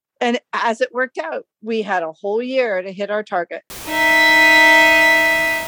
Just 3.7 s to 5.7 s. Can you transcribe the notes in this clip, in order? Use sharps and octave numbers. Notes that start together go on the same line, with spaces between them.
D#4 E5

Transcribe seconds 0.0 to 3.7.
And as it worked out, we had a whole year to hit our target.